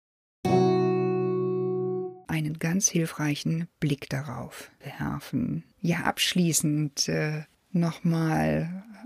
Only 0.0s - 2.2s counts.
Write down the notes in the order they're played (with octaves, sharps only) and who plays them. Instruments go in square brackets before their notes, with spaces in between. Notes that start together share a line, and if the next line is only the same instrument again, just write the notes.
[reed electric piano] C3 F#3 E4 [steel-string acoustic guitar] F#4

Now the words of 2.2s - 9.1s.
einen ganz hilfreichen Blick darauf werfen. Ja, abschließend äh, nochmal